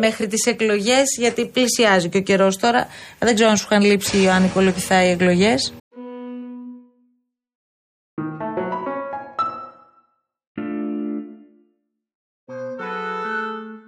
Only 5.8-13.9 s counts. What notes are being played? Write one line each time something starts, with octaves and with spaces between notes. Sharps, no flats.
B3
D#3
A3
F#3
B5
C#4
G#5
E6
A3 D4 F4
B2 C5
F#3 F#4 G#4 A4 B4 F#6
A3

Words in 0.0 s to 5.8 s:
μέχρι τις εκλογές, γιατί πλησιάζει και ο καιρός τώρα. Δεν ξέρω αν σου είχαν λείψει αν οι εκλογές.